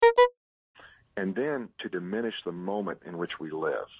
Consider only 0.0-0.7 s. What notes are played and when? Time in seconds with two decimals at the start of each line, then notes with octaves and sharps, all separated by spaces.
0.03 A#4
0.18 B4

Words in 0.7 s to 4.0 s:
And then to diminish the moment in which we live.